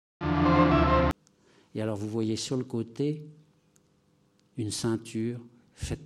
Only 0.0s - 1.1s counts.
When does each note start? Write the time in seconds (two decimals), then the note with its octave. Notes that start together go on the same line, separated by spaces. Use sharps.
0.21 E2 D3 F3
0.45 C4 C5
0.71 D2 C3 F3 E4 E5
0.88 C4 C5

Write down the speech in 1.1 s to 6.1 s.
Et alors, vous voyez sur le côté une ceinture faite